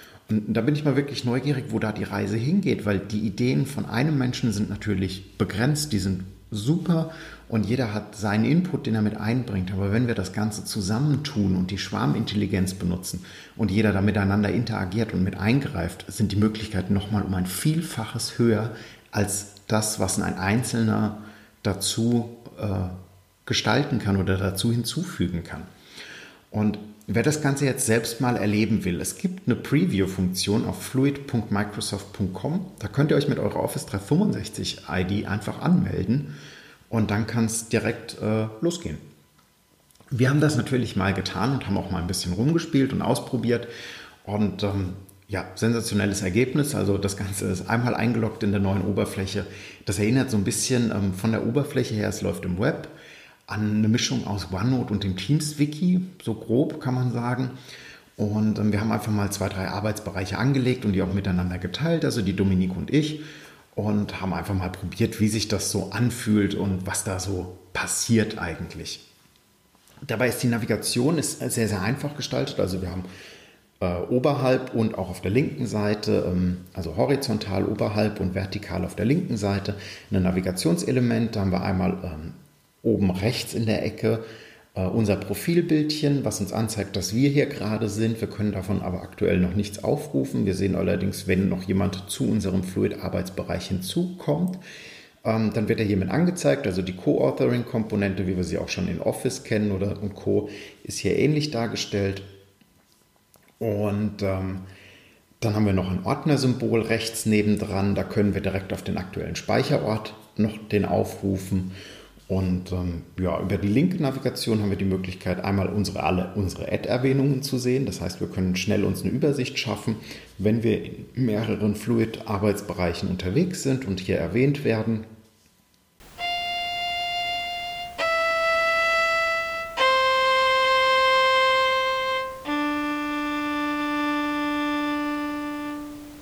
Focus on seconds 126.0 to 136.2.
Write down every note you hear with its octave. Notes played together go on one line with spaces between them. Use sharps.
F5
E5
C5
D4